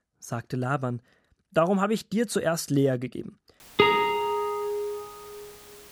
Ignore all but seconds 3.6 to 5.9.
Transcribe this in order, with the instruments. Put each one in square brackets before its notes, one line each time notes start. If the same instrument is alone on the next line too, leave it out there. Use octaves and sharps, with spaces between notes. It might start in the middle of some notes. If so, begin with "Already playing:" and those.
[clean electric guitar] G#4 A#5